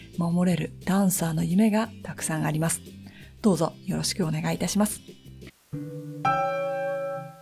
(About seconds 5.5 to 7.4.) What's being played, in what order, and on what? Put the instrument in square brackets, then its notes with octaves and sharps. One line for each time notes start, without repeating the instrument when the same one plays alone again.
[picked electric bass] D3 D#3 D4 [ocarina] B4
[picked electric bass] C#3 E3 [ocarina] C#5 [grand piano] G5 E6